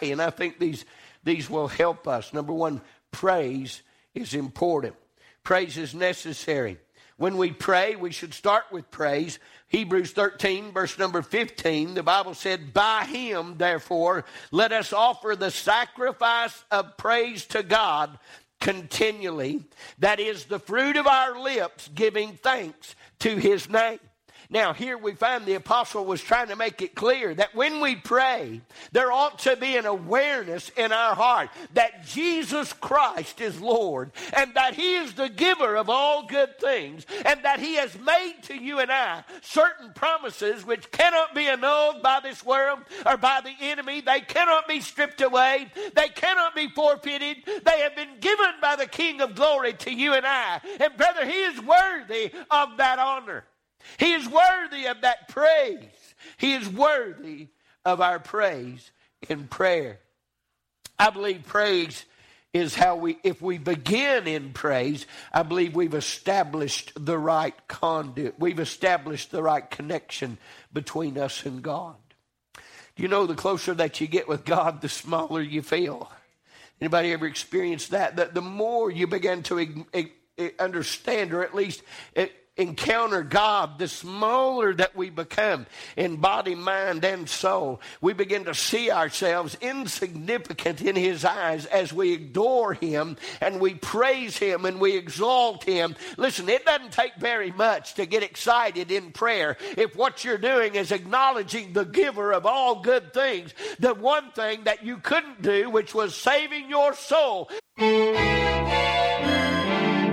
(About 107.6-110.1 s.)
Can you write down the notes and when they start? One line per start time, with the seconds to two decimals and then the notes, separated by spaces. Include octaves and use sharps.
107.79 A3 A4 C#6
108.13 C#2 E4 G#4 B4 B5
108.67 B4 C#5 D5 F5 A5
109.20 F2 D4 C5 E5 C6 G#6
109.65 E3 G3 A3 D4 F4